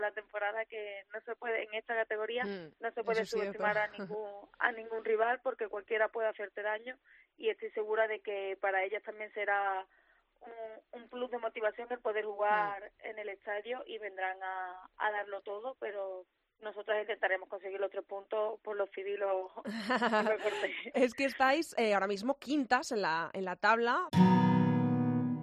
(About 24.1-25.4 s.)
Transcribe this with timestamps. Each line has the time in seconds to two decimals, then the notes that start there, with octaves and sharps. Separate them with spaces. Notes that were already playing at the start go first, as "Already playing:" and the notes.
24.13 A#2 D#3 F3 F#3 B3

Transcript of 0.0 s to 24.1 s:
la temporada que no se puede en esta categoría Mm, no se puede subestimar a ningún a ningún rival porque cualquiera puede hacerte daño y estoy segura de que para ellas también será un, un plus de motivación el poder jugar en el estadio y vendrán a, a darlo todo pero nosotros intentaremos conseguir los tres puntos por los cortés. Es que estáis eh, ahora mismo quintas en la, en la tabla,